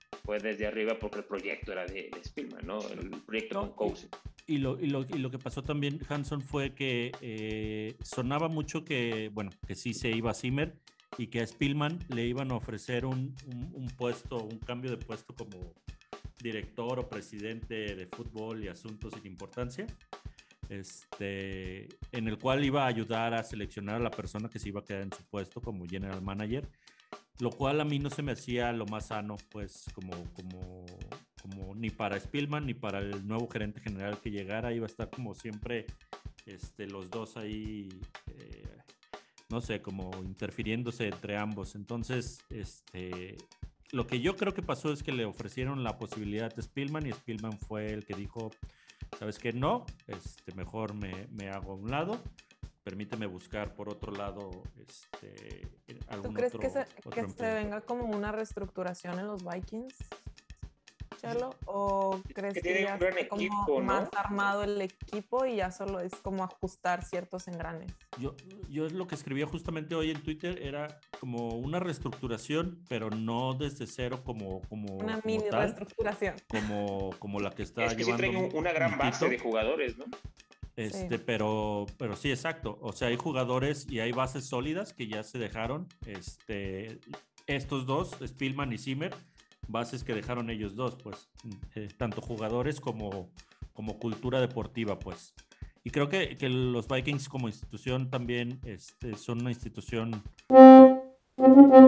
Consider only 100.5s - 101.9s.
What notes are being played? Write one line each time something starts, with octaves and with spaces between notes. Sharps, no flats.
C4
C4
C#4
C4